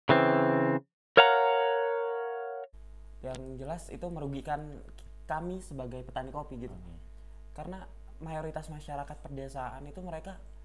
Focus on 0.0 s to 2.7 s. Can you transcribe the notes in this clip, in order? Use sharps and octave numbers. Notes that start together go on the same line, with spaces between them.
C#3 E3 C4
A#4 C#5 F5 F#5 A#5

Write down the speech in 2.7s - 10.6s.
yang jelas itu merugikan kami sebagai petani kopi gitu okay. karena mayoritas masyarakat perdesaan itu mereka